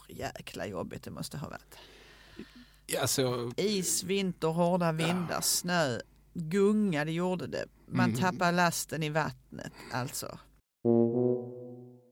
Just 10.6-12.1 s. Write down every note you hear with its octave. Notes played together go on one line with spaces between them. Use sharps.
A#2
B2